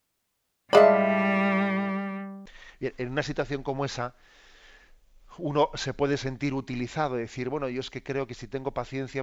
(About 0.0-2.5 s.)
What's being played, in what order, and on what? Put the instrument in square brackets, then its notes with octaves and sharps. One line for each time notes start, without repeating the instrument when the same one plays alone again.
[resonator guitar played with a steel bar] A2 E5 A5 [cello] G3 [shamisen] G#3 B5 [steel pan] D5 F5